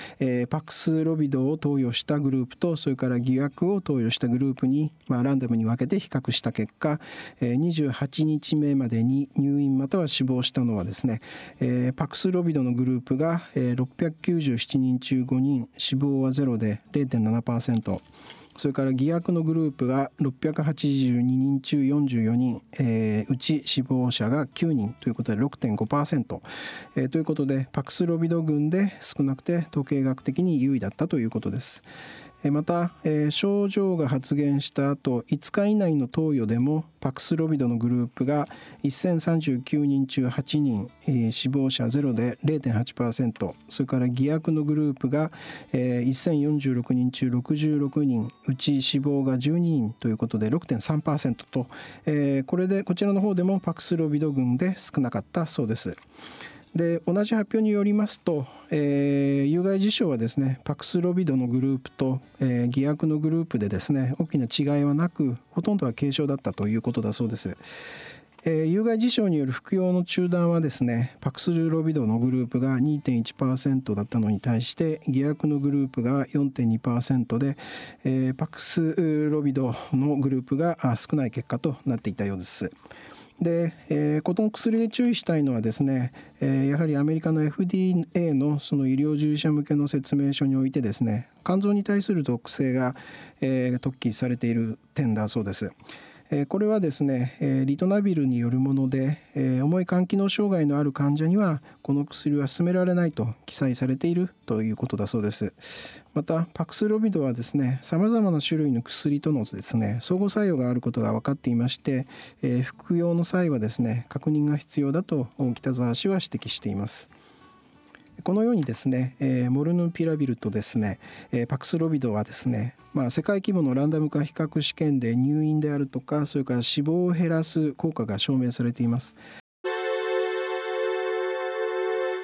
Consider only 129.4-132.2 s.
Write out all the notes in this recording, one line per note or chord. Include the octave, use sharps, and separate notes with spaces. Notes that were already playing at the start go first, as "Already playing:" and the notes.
F#4 A4 C5 A6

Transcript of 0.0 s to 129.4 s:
えー、パクスロビドを投与したグループとそれから偽薬を投与したグループに、まあ、ランダムに分けて比較した結果、えー、28日目までに入院または死亡したのはですね、えーー、パクスロビドのグループが、えー、697人中5人死亡はゼロで0.7% それから偽薬のグループが682人中44人、えー、うち死亡者が9人ということで6.5%、えー、ということでパクスロビド群で少なくて統計学的に優位だったということです。また、えー、症状が発現した後5日以内の投与でもパクスロビドのグループが 1039人中8人、えー、死亡者ゼロで0.8%それから偽薬のグループが、えー、1046人中66人うち死亡が12人ということで6.3%と、えー、これでこちらの方でもパクスロビド群で少なかったそうです。で同じ発表によりますと、えー、有害事象はですねパクスロビドのグループと、えー、偽薬のグループでですね大きな違いはなくほとんどは軽症だったということだそうです。えー、有害事象による服用の中断はですねパクスロビドのグループが2.1%だったのに対して偽薬のグループが4.2%で、えー、パクスロビドのグループが少ない結果となっていたようです。で、えー、この薬で注意したいのはですね、えー、やはりアメリカの FDA のその医療従事者向けの説明書においてですね肝臓に対する毒性が、えー、特記されている点だそうです。これはですねリトナビルによるもので重い肝機能障害のある患者にはこの薬は勧められないと記載されているということだそうです。またパクスロビドはですねさまざまな種類の薬とのですね相互作用があることが分かっていまして、服用の際はですね確認が必要だと北澤氏は指摘しています。このようにですね、えー、モルヌピラビルとですね、えー、パクスロビドはですね、まあ、世界規模のランダム化比較試験で入院であるとかそれから死亡を減らす効果が証明されています。